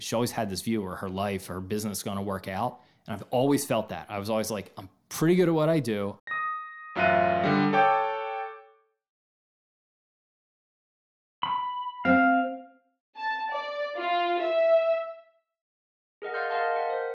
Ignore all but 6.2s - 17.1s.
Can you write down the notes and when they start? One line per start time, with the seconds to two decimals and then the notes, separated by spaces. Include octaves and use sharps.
6.27 D#6 A#6
6.95 A1 F#2 F4 E5 F#6 D#7
7.44 D3 G3
7.73 A4 C#5 G5 D6 G6
11.43 B5
12.05 C4 F5
13.17 A5
13.53 D5
13.98 F4
14.41 E5
16.22 G#4 A#4 D#5 F#5
16.34 D5 F5 F#5 C6 F6 G6
16.50 A#4 D#5 F5 F#5 A5 C6
16.75 A#4 F#5 G5
16.90 A#4 C5